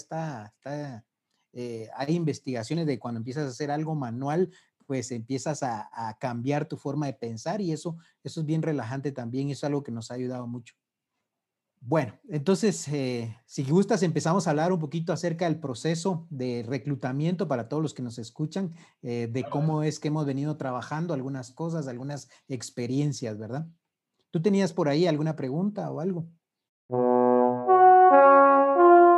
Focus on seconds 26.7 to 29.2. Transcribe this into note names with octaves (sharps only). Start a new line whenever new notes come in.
B2
F#4
C#4
F4